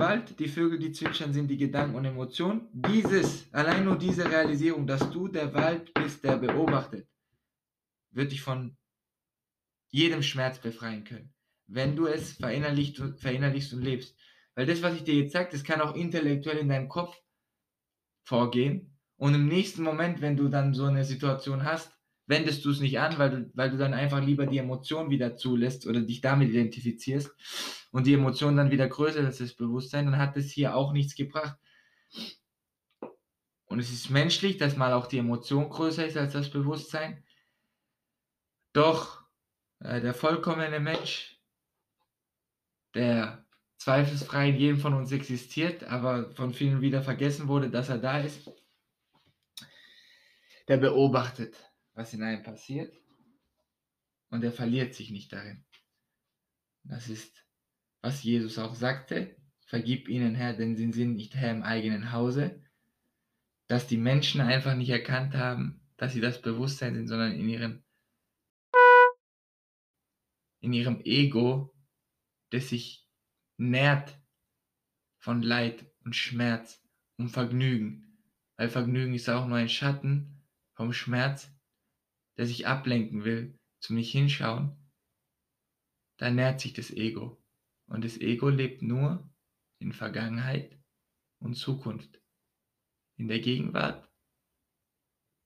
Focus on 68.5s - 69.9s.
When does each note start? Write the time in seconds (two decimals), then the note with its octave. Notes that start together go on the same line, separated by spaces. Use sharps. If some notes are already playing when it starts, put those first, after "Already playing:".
68.74 B4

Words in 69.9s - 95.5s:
in ihrem Ego, das sich nährt von Leid und Schmerz und Vergnügen. Weil Vergnügen ist auch nur ein Schatten vom Schmerz, der sich ablenken will, zum nicht hinschauen. Da nährt sich das Ego. Und das Ego lebt nur in Vergangenheit und Zukunft. In der Gegenwart